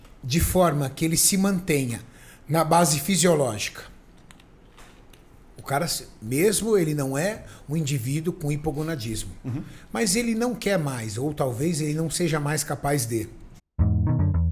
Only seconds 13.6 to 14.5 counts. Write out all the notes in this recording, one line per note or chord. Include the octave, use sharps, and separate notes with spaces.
E2 G#2
B2 D#3
F#2 D3
E2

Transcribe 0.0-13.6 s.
de forma que ele se mantenha na base fisiológica, o cara, mesmo ele não é um indivíduo com hipogonadismo, mas ele não quer mais, ou talvez ele não seja mais capaz de